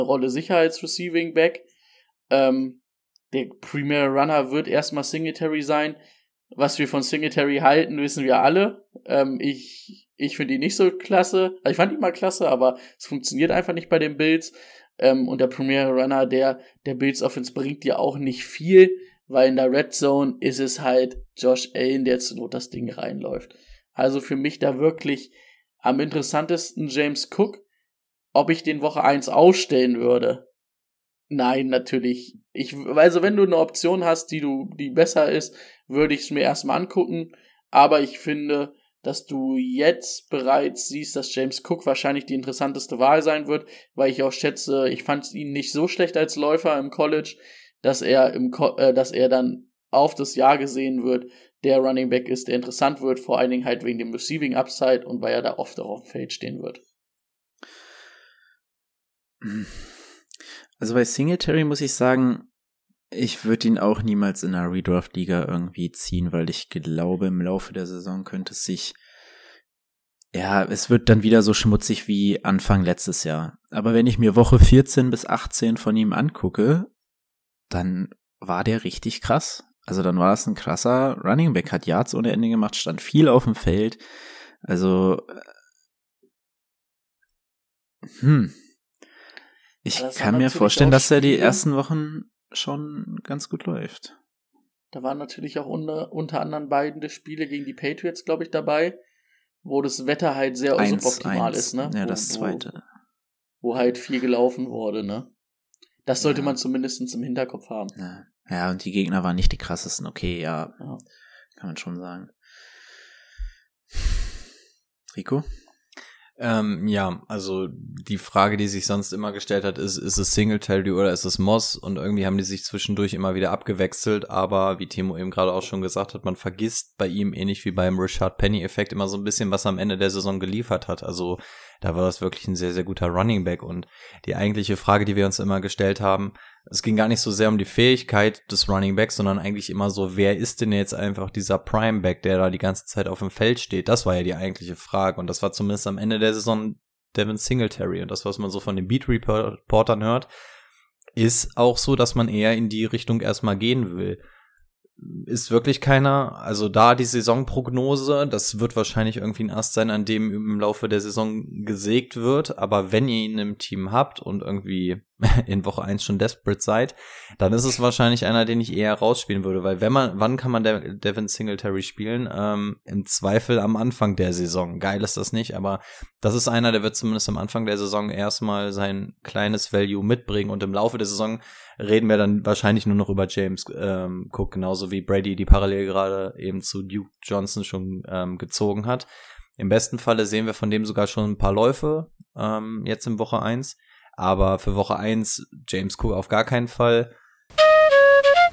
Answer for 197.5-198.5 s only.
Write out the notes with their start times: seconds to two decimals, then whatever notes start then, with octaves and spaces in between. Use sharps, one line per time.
197.58 D#5
197.91 C#5
198.24 C#5
198.35 F5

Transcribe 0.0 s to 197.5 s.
Rolle Sicherheits-Receiving Back. Ähm, der Premier Runner wird erstmal Singletary sein. Was wir von Singletary halten, wissen wir alle. Ähm, ich ich finde ihn nicht so klasse. Also ich fand ihn mal klasse, aber es funktioniert einfach nicht bei den Bills. Ähm, und der Premier Runner der, der Bills Offense bringt dir auch nicht viel, weil in der Red Zone ist es halt Josh Allen, der zu Not das Ding reinläuft. Also für mich da wirklich am interessantesten James Cook. Ob ich den Woche 1 ausstellen würde, Nein, natürlich. Ich, also wenn du eine Option hast, die du, die besser ist, würde ich es mir erstmal angucken. Aber ich finde, dass du jetzt bereits siehst, dass James Cook wahrscheinlich die interessanteste Wahl sein wird, weil ich auch schätze, ich fand ihn nicht so schlecht als Läufer im College, dass er im, äh, dass er dann auf das Jahr gesehen wird, der Running Back ist, der interessant wird, vor allen Dingen halt wegen dem Receiving Upside und weil er da oft auch auf dem Feld stehen wird. Also bei Singletary muss ich sagen, ich würde ihn auch niemals in einer Redraft-Liga irgendwie ziehen, weil ich glaube, im Laufe der Saison könnte es sich ja, es wird dann wieder so schmutzig wie Anfang letztes Jahr. Aber wenn ich mir Woche 14 bis 18 von ihm angucke, dann war der richtig krass. Also dann war das ein krasser Running Back, hat Yards ohne Ende gemacht, stand viel auf dem Feld. Also, äh, hm, ich kann mir vorstellen, dass er die ersten Wochen schon ganz gut läuft. Da waren natürlich auch unter, unter anderem beide Spiele gegen die Patriots, glaube ich, dabei, wo das Wetter halt sehr eins, suboptimal eins. ist, ne? Ja, wo, das zweite. Wo, wo, halt viel gelaufen wurde, ne? Das sollte ja. man zumindest im Hinterkopf haben. Ja. ja, und die Gegner waren nicht die krassesten, okay, ja. ja. Kann man schon sagen. Rico? Ähm, ja, also die Frage, die sich sonst immer gestellt hat, ist, ist es Singletary oder ist es Moss? Und irgendwie haben die sich zwischendurch immer wieder abgewechselt, aber wie Timo eben gerade auch schon gesagt hat, man vergisst bei ihm ähnlich wie beim Richard Penny-Effekt immer so ein bisschen, was am Ende der Saison geliefert hat. Also da war das wirklich ein sehr, sehr guter Running Back. Und die eigentliche Frage, die wir uns immer gestellt haben, es ging gar nicht so sehr um die Fähigkeit des Running Backs, sondern eigentlich immer so, wer ist denn jetzt einfach dieser Prime Back, der da die ganze Zeit auf dem Feld steht? Das war ja die eigentliche Frage. Und das war zumindest am Ende der Saison Devin Singletary. Und das, was man so von den Beat Reportern hört, ist auch so, dass man eher in die Richtung erstmal gehen will ist wirklich keiner. Also da die Saisonprognose, das wird wahrscheinlich irgendwie ein Ast sein, an dem im Laufe der Saison gesägt wird. Aber wenn ihr ihn im Team habt und irgendwie in Woche eins schon desperate seid, dann ist es wahrscheinlich einer, den ich eher rausspielen würde. Weil wenn man, wann kann man Devin Singletary spielen? Ähm, Im Zweifel am Anfang der Saison. Geil ist das nicht, aber das ist einer, der wird zumindest am Anfang der Saison erstmal sein kleines Value mitbringen und im Laufe der Saison reden wir dann wahrscheinlich nur noch über James ähm, Cook, genauso wie Brady die parallel gerade eben zu Duke Johnson schon ähm, gezogen hat. Im besten Falle sehen wir von dem sogar schon ein paar Läufe ähm, jetzt in Woche eins, aber für Woche eins James Cook auf gar keinen Fall.